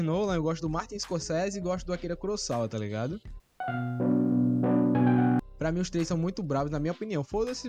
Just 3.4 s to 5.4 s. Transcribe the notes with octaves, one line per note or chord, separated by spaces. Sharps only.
F#5
B2 F5
F#3 B3 D4
B2
F#3 B3 D4
B2 G#5
G5
F#5